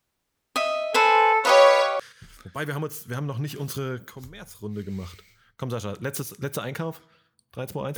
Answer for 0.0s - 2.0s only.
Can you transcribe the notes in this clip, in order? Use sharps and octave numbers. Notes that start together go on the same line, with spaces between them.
D#5 E5
A4 B4 C5 G#5
G4 B4 C#5 D#5 F5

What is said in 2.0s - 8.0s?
Wobei, wir haben uns, wir haben noch nicht unsere Kommerzrunde gemacht. Komm, Sascha, letztes, letzter Einkauf, 3, 2, 1.